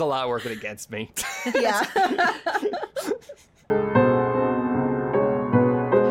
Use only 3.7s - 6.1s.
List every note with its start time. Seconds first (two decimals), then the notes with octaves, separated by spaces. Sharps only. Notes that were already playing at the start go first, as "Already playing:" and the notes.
Already playing: C#2 G#3 A4
3.95 B2 C5
4.34 C4
4.74 C#2
5.13 G#3 C#5
5.53 B2 B4
5.92 G#3 C5